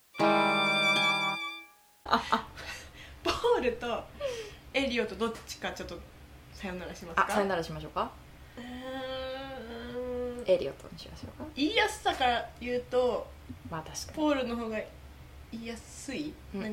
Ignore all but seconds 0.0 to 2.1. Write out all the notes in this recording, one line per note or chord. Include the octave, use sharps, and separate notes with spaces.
D#3 G3 G#3 E4 D6
G#5 A5